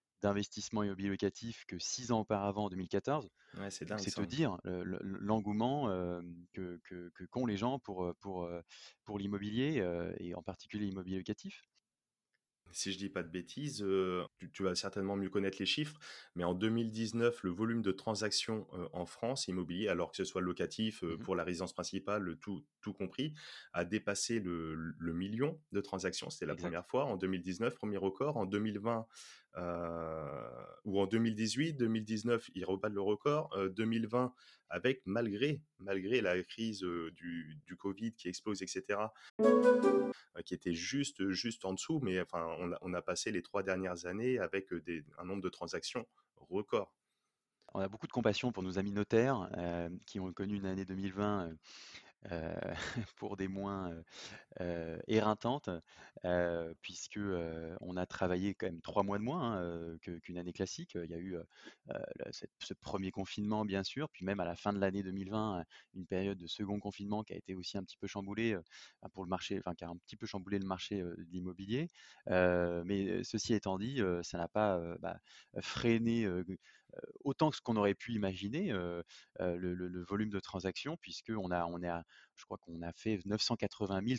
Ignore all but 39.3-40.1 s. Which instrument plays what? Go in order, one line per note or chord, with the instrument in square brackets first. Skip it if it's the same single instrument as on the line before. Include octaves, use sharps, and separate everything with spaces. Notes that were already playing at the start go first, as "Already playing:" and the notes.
[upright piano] A3
[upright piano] B3 [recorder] C#5
[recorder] B4
[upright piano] C#4 [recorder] G4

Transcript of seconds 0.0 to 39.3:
d'investissement immobilier locatif que six ans auparavant, en 2014. c'est te dire l'engouement que, qu'ont les gens pour, pour, pour l'immobilier et en particulier l'immobilier locatif si je dis pas de bêtises, euh, tu, vas certainement mieux connaître les chiffres, mais en 2019, le volume de transactions euh, en France immobilier, alors que ce soit locatif euh, mmh pour la résidence principale, tout, tout compris, a dépassé le, million de transactions. C'était la première fois en 2019, premier record. En 2020 ou en 2018, 2019, il rebat le record. 2020, avec malgré malgré la crise du, du Covid qui explose, etc.,